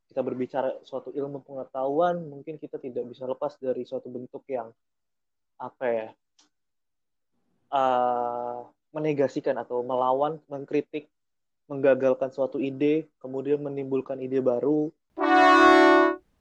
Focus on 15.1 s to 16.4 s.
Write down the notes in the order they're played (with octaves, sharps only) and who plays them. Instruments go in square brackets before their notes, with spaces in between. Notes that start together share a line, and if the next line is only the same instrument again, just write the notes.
[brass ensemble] D4 E4 F#4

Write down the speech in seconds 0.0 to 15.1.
kita berbicara suatu ilmu pengetahuan, mungkin kita tidak bisa lepas dari suatu bentuk yang apa ya, uh, menegasikan atau melawan, mengkritik, menggagalkan suatu ide, kemudian menimbulkan ide baru.